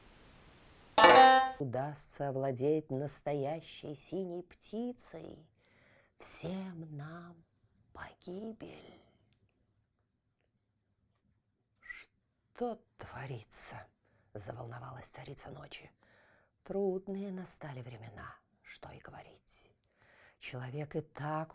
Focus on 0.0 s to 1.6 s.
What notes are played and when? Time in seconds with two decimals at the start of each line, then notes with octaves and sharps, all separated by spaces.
0.98 A3
1.04 F3
1.09 B2
1.15 C4